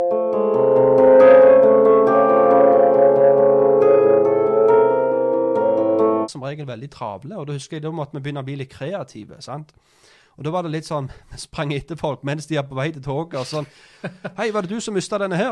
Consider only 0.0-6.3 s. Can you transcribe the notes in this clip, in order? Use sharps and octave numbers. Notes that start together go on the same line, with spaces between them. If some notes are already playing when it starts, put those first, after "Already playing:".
Already playing: F3
A3
G#3
C3
C3
C3
C#3 G#4
A3
A3
A3
C#3 G4
F3
C#3
C#3
C#3
C#3
A3
C#3
A2 G#4
A2
A3 A4
A2
C3 A#4
E3
E3
E3
A2 A#4
A2
A3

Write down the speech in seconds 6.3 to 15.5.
som regel veldig travle. Og da husker jeg da måtte vi begynne å bli litt kreative. sant? Og da var det litt sånn Vi sprang etter folk mens de er på vei til toget. og sånn Hei, var det du som mista denne her?